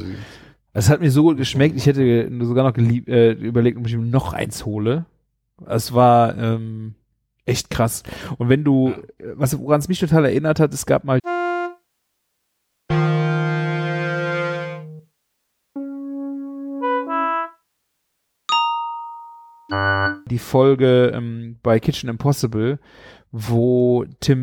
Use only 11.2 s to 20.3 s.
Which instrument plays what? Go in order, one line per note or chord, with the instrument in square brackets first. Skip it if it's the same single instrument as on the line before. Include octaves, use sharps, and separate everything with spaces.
[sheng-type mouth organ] F4
[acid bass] D#3 [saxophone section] F3
[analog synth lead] C#4
[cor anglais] B4
E4
[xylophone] A#5 D#6
[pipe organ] G2 F#6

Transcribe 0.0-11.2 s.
die, Es hat mir so gut geschmeckt, ich hätte sogar noch gelieb, äh, überlegt, ob ich mir noch eins hole. Es war ähm, echt krass. Und wenn du, was woran es mich total erinnert hat, es gab mal